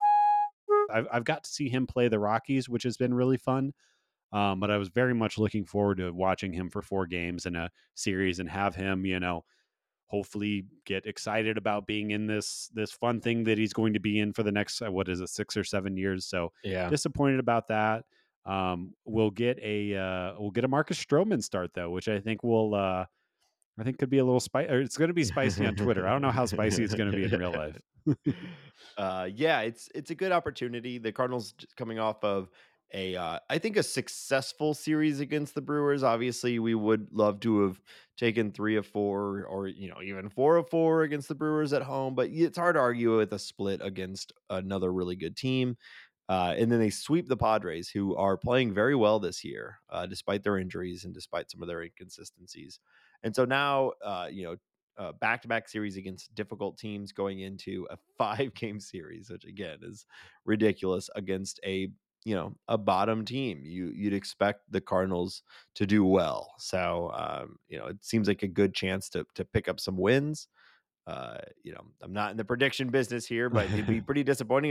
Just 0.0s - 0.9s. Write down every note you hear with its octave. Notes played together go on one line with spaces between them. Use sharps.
G#5
G#4